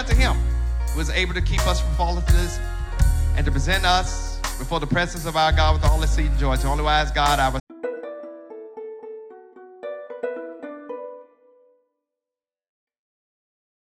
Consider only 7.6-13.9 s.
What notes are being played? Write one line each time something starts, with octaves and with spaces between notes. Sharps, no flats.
E4
B4 E5
E4
D5
E4
A4
A4
A4
F#4
F#4
B4 D5
B4
B4 E5
E4
D4 D5
B4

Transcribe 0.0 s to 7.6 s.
unto him who is able to keep us from falling to this and to present us before the presence of our God with all exceeding joy. To only wise God, our